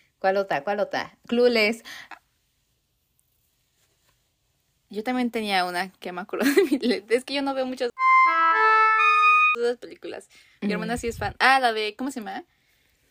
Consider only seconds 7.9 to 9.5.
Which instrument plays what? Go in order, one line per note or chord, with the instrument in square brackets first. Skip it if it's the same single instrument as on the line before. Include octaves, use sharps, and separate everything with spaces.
[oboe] C6
E4
A4
D#6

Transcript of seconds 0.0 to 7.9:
¿Cuál otra? ¿Cuál otra? Clueless. Yo también tenía una que me acuerdo de mi Es que yo no veo muchas